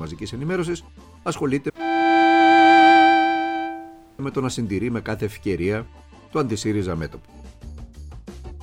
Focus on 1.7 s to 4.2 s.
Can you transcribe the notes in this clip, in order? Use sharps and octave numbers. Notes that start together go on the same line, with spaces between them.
E4 G5